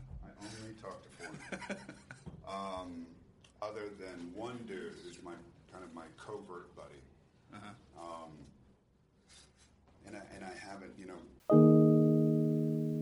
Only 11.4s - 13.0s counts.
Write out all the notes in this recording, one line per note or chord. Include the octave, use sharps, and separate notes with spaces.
D#3 A#3 D#4 G#4 D#5